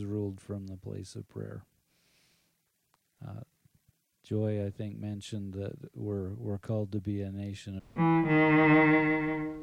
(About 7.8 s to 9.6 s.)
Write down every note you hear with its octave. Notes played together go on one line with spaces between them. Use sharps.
E3
D#3